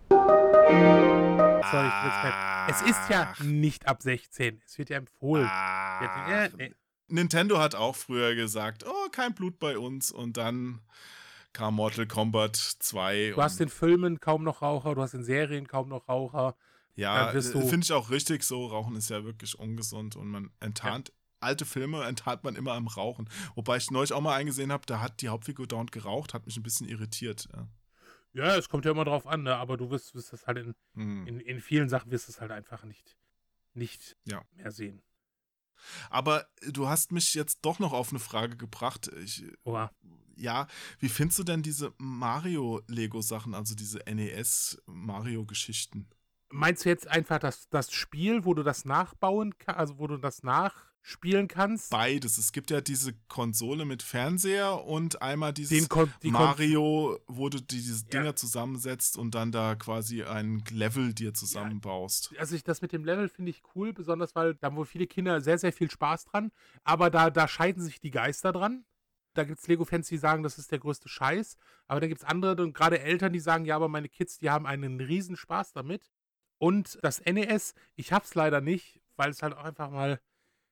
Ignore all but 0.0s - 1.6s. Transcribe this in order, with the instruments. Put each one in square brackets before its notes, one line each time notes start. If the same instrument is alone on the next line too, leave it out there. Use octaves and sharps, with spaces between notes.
[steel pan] G4
D#5
D#5
[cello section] F3 D#4 G4 A#4
[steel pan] C5
D#5